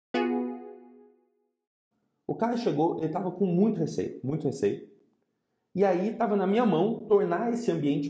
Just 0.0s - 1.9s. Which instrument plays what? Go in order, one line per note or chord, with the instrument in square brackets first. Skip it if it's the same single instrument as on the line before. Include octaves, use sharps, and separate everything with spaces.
[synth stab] B3 F4 F#4 G#4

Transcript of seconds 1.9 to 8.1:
O cara chegou, ele estava com muito receio, muito receio. E aí estava na minha mão tornar esse ambiente